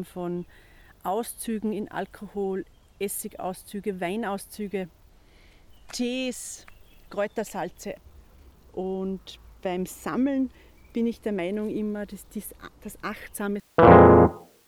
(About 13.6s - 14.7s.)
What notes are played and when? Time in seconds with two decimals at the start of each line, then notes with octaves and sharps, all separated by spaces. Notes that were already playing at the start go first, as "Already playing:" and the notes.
13.78 E3
13.82 A#2
13.87 F2
13.91 G#3